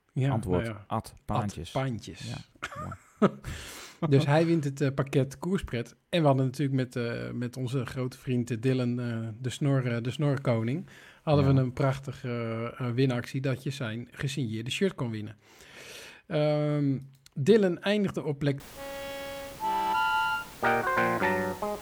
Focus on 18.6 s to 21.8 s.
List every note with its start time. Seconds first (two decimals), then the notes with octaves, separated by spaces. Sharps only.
18.76 C#4
19.61 G3 E4 A5
19.94 B5 F6
20.63 A#2 G4 A#4 D#5 F#5 G5
20.83 F#4 C5
20.97 A#2 F3 C5 F#5 G5
21.20 G2 F#3 A5 A#5
21.62 G#3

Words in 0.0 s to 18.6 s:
Ja, Antwoord nou ja. Ad Paantjes. Ad Paantjes. Ja. dus hij wint het eh, pakket koerspret. En we hadden natuurlijk met, eh, met onze grote vriend eh, Dylan, de, snor, de snorkoning, hadden Ja. we een prachtige winactie dat je zijn gesigneerde shirt kon winnen. Ehm, Dylan eindigde op plek